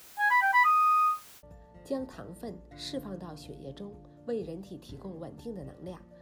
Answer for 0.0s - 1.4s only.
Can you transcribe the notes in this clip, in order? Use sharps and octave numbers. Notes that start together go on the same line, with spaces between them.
G#5
B5
G5
B5
D#6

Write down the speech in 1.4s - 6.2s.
将糖分释放到血液中，为人体提供稳定的能量。